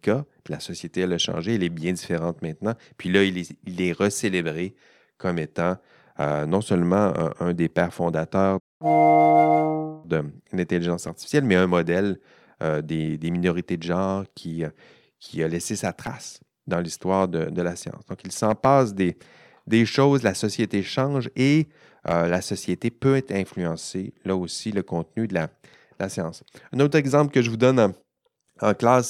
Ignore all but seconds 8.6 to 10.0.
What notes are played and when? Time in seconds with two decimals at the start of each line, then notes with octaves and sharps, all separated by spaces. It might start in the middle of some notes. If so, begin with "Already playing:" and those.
8.84 D#3 F5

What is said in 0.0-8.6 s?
cas. la société, elle a changé, elle est bien différente maintenant. Puis là, il est, recélébré comme étant non seulement un, des pères fondateurs